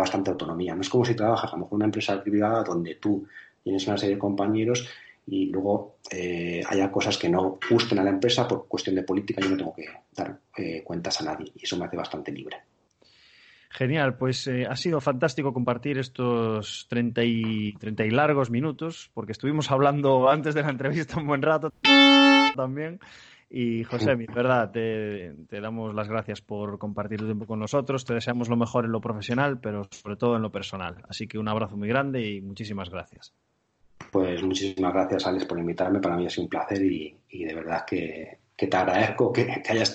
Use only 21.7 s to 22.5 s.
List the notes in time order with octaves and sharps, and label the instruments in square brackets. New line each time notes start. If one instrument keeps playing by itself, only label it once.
[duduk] C#4 [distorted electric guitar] A4